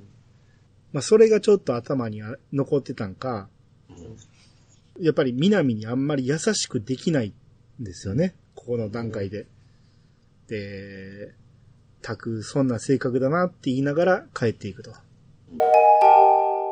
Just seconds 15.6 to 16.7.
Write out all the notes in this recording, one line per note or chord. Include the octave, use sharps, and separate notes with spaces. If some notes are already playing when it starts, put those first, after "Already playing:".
Already playing: A#4 D#5 F#5
G#5
G4 A#4 D#5 F#5 G5 A5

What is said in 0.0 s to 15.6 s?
まあ、それがちょっと頭にあ残ってたんか、やっぱり南にあんまり優しくできないんですよね、ここの段階で。で、たく、そんな性格だなって言いながら帰っていくと。